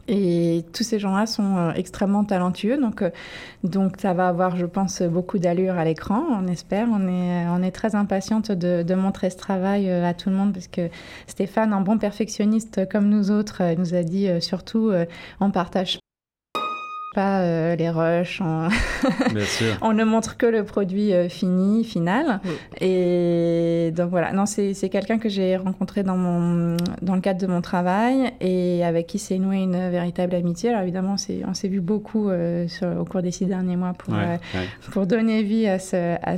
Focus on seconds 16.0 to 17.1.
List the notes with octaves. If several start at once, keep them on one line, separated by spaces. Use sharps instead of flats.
D#6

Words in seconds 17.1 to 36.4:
pas les rushs, on... on ne montre que le produit fini, final. Oui. Et donc voilà, non, c'est quelqu'un que j'ai rencontré dans, mon, dans le cadre de mon travail et avec qui s'est noué une véritable amitié. Alors évidemment, on s'est vu beaucoup euh, sur, au cours des six derniers mois pour, ouais, euh, ouais. pour donner vie à ce, à